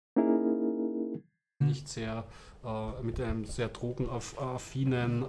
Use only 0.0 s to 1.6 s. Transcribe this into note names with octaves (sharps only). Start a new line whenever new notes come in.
A#3 C#4 D#4 E4 G#4 A#4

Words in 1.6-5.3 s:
Mhm. nicht sehr, äh, mit einem sehr drogenaffinen